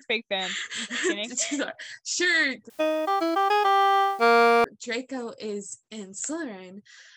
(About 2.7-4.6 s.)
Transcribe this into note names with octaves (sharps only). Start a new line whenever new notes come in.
D#4
G4
E4
G4
G#4
G4
A#3